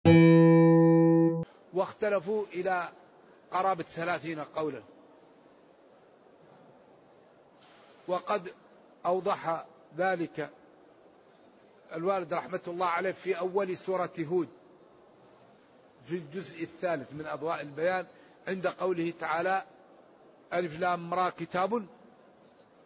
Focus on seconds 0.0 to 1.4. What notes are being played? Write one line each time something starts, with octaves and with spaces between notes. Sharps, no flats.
E3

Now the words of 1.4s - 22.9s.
واختلفوا إلى قرابة ثلاثين قولا. وقد أوضح ذلك الوالد رحمة الله عليه في أول سورة هود في الجزء الثالث من أضواء البيان عند قوله تعالى ألف لام را كتاب